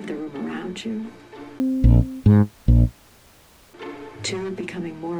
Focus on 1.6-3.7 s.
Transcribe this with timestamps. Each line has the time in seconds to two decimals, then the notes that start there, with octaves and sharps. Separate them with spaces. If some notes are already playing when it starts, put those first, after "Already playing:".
Already playing: C4
1.84 A#1
2.26 G#2
2.68 A#1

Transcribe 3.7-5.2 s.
Two, becoming more